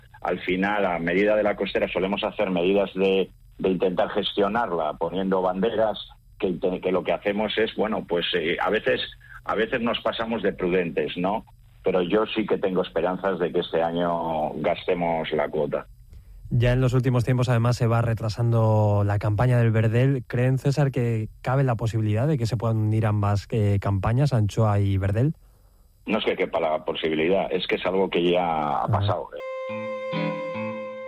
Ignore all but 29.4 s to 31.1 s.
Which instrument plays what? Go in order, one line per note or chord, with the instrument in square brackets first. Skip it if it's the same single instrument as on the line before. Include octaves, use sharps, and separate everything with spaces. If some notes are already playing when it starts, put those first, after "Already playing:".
Already playing: [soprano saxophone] C5
[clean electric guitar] A2
E3 G#3 B3 D4
A2